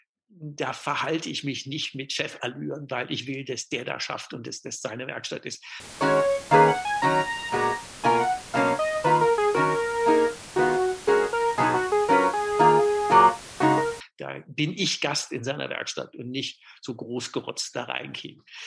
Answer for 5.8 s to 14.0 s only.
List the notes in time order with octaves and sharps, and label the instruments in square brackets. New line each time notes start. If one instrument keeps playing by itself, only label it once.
[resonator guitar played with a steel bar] D#3 G#3 C#4 F#4 [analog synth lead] C#5
[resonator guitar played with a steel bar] D#3 A#3 C#4 G#4 B4 [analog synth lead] F5
[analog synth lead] F#5
G#5
[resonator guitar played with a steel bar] D#3 F#3 C#4 [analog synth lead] A#5
[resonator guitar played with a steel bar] A#2 G#3 B3 F#4
[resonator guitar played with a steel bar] B2 A#3 F4 A#4 [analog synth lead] G#5
[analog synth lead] F#5
[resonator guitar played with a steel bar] B2 F#3 A#3 C#4 [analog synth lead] F5
[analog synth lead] D#5
[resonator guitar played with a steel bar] D#3 A#3 F4 [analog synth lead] B4
[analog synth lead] A#4
G#4
[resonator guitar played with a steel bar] D#3 F#3 C#4 F#4 [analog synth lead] A#4
[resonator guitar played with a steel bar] A#3 D#4 G#4
[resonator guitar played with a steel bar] D#3 G#3 B3 F4 [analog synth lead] F#4
[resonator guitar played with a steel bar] G#3 C#4 F#4 A#4 [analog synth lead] G#4
[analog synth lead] A#4
[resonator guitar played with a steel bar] B2 F#3 B3 D#4 [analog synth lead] G#4
[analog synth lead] F#4
G#4
[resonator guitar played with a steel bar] F#3 C#4 F4 B4 [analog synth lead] A#4
[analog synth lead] G#4
[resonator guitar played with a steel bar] D#3 A#3 F4
A#2 F#3 A#3 F4
[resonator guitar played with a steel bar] C#3 G#3 D#4 [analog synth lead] F#4
[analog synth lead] A#4